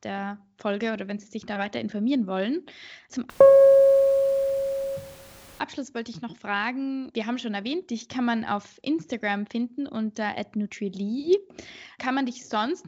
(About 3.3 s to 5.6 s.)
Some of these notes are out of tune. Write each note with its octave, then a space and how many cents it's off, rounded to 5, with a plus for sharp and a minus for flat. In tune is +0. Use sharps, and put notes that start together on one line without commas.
C#5 -25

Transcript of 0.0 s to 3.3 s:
der Folge oder wenn sie sich da weiter informieren wollen. Zum